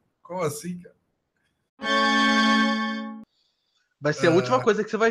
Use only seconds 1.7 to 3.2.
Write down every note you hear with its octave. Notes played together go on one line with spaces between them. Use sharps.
A3 C#4 C#6 G6 A6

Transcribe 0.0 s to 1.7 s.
Como assim, cara?